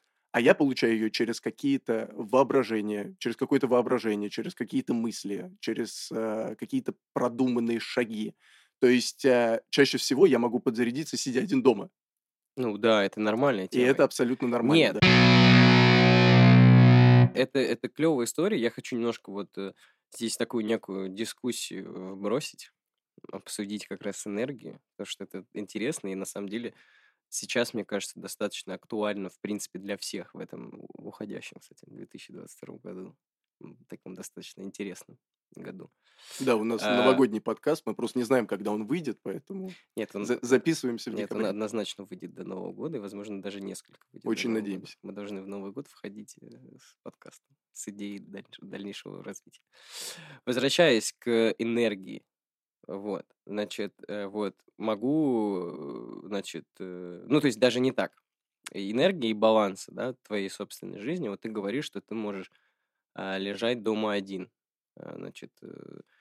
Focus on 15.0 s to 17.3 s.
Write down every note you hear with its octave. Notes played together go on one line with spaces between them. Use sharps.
B2 F#3